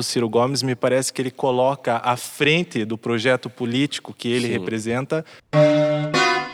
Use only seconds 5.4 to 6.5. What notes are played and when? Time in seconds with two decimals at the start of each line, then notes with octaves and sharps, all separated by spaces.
5.53 D3
6.14 B3 F4 F#4